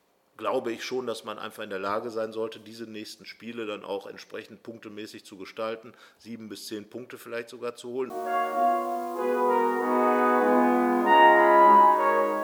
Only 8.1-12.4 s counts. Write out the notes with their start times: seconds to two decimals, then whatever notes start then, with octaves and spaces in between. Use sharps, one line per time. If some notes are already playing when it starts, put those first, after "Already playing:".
Already playing: A#3 D#4 F#4
8.22 C#5 F5
8.53 B3 F4 C#5 F5
9.15 G#3 B3 F#4 G#4 B4
9.47 A#4
9.78 B3 D#4 F#4 G#4 B4
10.40 G#3 B3 F4
11.01 G#3 C#4 F4 F#5 A#5
11.33 G#5 B5
11.64 G#3 D#4 F#4
11.95 A#4 C#5